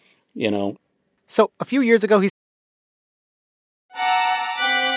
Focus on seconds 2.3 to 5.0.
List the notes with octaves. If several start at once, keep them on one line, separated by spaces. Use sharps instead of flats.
F#5 A5 A#5 D6 E6
C4 F#5 G5 D6 F#6 B6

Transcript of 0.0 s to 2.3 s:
you know? So a few years ago, he